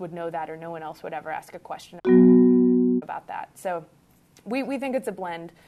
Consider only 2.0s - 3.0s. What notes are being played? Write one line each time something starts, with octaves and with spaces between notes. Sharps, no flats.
F#3 B3 F#4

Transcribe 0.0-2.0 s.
would know that or no one else would ever ask a question